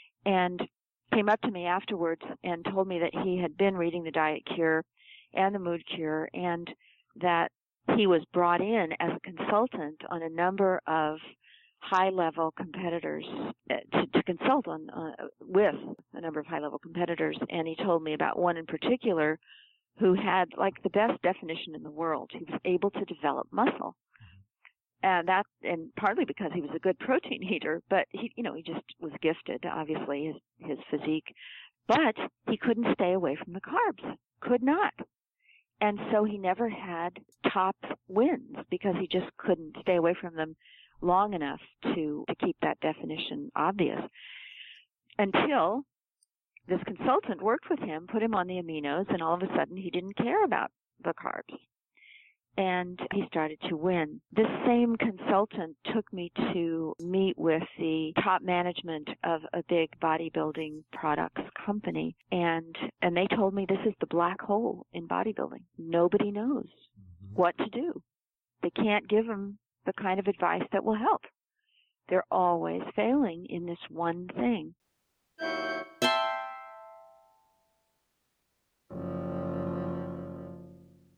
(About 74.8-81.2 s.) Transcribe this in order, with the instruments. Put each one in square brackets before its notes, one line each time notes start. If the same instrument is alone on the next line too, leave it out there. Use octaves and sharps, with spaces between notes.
[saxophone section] D#2 F#3 E4 [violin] C#6 G6
[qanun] E5 G5 A5 C6
[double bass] F#1 F3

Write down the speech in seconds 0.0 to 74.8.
and came up to me afterwards and told me that he had been reading the Diet Cure and the Mood Cure and that he was brought in as a consultant on a number of high level competitors uh, to, to consult on uh, with a number of high level competitors. And he told me about one in particular who had like the best definition in the world. He was able to develop muscle and that and partly because he was a good protein eater but he you know he just was gifted obviously his his physique. But he couldn't stay away from the carbs could not. And so he never had top wins because he just couldn't stay away from them long enough to to keep that definition obvious. Until this consultant worked with him put him on the aminos and all of a sudden he didn't care about the carbs and he started to win. This same consultant took me to meet with the top management of a big bodybuilding products company and and they told me this is the black hole in bodybuilding. Nobody knows mm-hmm. what to do. They can't give them the kind of advice that will help. They're always failing in this one thing.